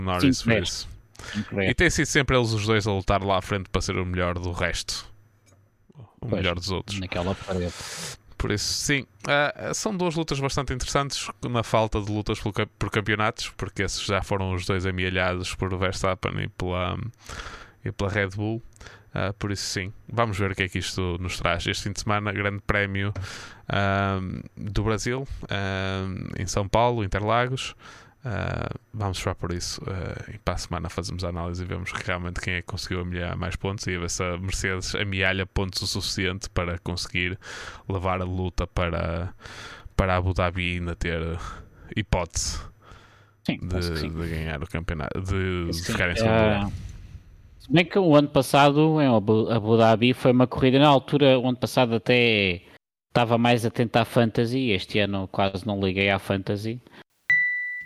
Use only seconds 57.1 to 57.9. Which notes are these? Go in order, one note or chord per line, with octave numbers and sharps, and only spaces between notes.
B6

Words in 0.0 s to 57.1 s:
Norris por isso. E tem sido sempre eles os dois a lutar lá à frente para ser o melhor do resto. O pois, melhor dos outros. Naquela parede. Por isso, sim, uh, são duas lutas bastante interessantes na falta de lutas por, por, campeonatos, porque esses já foram os dois amealhados por Verstappen e pela, e pela Red Bull. Uh, por isso, sim, vamos ver o que é que isto nos traz. Este fim de semana, Grande Prémio uh, do Brasil, em São Paulo, Interlagos. Uh, vamos esperar por isso. Uh, e para a semana fazemos a análise e vemos realmente quem é que conseguiu amealhar mais pontos. E ver se a Mercedes amealha pontos o suficiente para conseguir levar a luta para, para Abu Dhabi e ainda ter hipótese sim, de, de, ganhar o campeonato, de, de ficar em segundo lugar. Uh, se bem que o ano passado em Abu Dhabi foi uma corrida. Na altura, o ano passado até estava mais atento à Fantasy, este ano quase não liguei à Fantasy